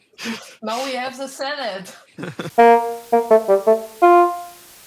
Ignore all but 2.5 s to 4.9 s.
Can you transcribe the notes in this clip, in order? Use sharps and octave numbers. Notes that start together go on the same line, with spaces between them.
A#3
A#3
A3
G3
A3
F4